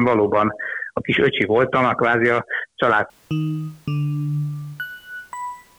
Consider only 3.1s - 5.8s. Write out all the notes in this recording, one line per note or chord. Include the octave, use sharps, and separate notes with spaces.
D#3
D3
F#6
B5